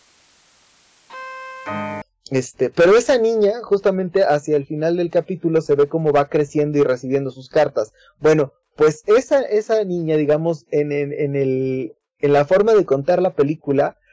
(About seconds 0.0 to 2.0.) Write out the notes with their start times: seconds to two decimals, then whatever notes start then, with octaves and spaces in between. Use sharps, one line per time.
1.10 C5
1.66 G#2 D3 D#3 G#3 D#5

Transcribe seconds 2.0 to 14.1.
Este, pero esa niña, justamente hacia el final del capítulo, se ve cómo va creciendo y recibiendo sus cartas. Bueno, pues esa, esa niña, digamos, en, en, en el, en la forma de contar la película